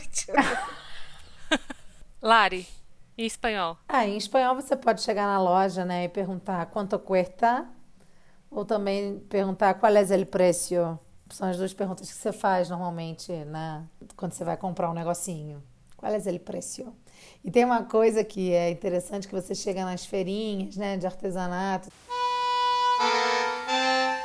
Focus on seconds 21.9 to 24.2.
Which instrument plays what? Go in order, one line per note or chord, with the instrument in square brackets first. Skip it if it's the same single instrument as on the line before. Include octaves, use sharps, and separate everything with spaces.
[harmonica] B4
A#3 B3 A4
C4 A5